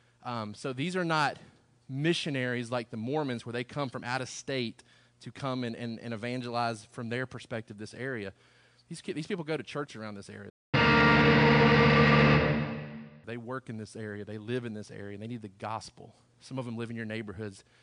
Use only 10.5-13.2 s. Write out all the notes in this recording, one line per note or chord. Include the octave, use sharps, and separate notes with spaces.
D2 A#3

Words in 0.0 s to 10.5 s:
Um, so these are not missionaries like the Mormons where they come from out of state to come and, and, and evangelize from their perspective this area. These, these people go to church around this area.